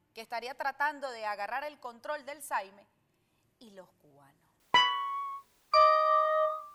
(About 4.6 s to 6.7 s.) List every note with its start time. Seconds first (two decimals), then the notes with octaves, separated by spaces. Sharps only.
4.74 B5 C#6
5.74 D#5 D6 D#6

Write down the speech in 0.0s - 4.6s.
que estaría tratando de agarrar el control del SAIME y los cubanos.